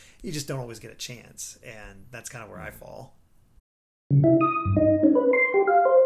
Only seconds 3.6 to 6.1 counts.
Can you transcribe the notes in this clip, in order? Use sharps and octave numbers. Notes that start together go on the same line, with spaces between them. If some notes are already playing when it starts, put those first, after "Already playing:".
C#3
E4
D#6
G2
D#4
C#4
B4
C6
G4
F5
C5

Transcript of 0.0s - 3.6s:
You just don't always get a chance, and that's kind of where I mm. fall.